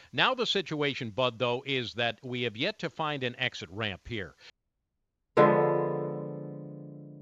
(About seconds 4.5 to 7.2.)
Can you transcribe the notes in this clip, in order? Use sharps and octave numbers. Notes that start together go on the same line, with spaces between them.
D3 F3 G#3 B3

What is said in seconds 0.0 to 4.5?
Now, the situation, Bud, though, is that we have yet to find an exit ramp here.